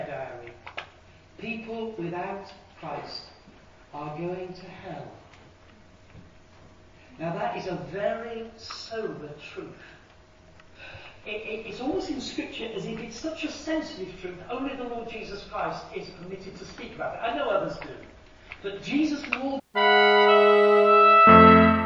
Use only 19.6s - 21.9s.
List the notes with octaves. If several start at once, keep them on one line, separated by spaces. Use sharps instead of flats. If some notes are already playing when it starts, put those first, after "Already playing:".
G#3 F5 F#5 B5
E5
E5
F2 A3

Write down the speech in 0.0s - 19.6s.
diary. People without Christ are going to hell. Now that is a very sober truth it, it, it's almost in Scripture as if it's such a sensitive truth, only the Lord Jesus Christ is permitted to speak about it. I know others do. But Jesus more